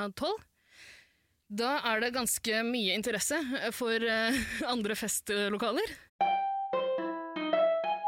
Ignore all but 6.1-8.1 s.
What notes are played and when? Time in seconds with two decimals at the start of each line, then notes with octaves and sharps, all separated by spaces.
6.21 G5
6.73 C5
6.98 E4
7.36 D#4
7.53 E5
7.84 G#5